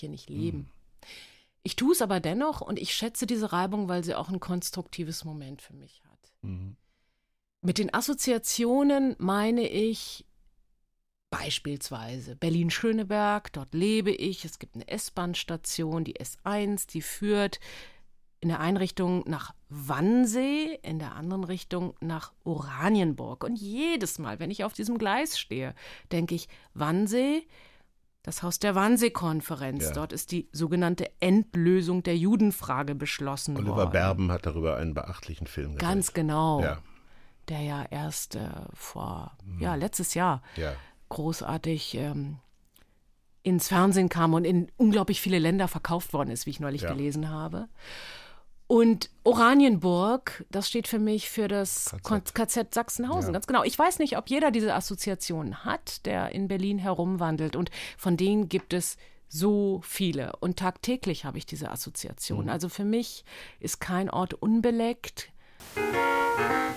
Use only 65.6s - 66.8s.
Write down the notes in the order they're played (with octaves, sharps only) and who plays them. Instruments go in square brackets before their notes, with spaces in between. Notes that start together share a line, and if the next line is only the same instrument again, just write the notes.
[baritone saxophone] D#2 [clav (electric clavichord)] G#4
[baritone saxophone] C#4 [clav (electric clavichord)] F4 [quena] A#4
[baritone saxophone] A#2 [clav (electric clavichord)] G#4 A4
[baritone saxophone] D#3 [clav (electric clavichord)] C4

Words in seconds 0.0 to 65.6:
hier nicht leben. Mhm. Ich tue es aber dennoch und ich schätze diese Reibung, weil sie auch ein konstruktives Moment für mich hat. Mhm. Mit den Assoziationen meine ich beispielsweise Berlin-Schöneberg, dort lebe ich, es gibt eine S-Bahn-Station, die S1, die führt in der einen Richtung nach Wannsee, in der anderen Richtung nach Oranienburg. Und jedes Mal, wenn ich auf diesem Gleis stehe, denke ich, Wannsee, das Haus der Wannsee-Konferenz. Ja. Dort ist die sogenannte Endlösung der Judenfrage beschlossen Oliver worden. Oliver Berben hat darüber einen beachtlichen Film gemacht. Ganz genau. Ja. Der ja erst äh, vor, mhm. ja, letztes Jahr ja. Großartig ähm, ins Fernsehen kam und in unglaublich viele Länder verkauft worden ist, wie ich neulich gelesen habe. Und Oranienburg, das steht für mich für das KZ, KZ Sachsenhausen, ja. ganz genau. Ich weiß nicht, ob jeder diese Assoziation hat, der in Berlin herumwandelt. Und von denen gibt es so viele. Und tagtäglich habe ich diese Assoziation. Mhm. Also für mich ist kein Ort unbeleckt.